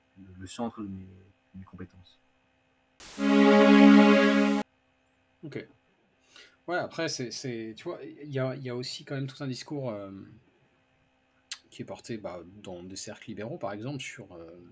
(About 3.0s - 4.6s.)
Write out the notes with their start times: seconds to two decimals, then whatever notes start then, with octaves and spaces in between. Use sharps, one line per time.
3.16 G#3 C#4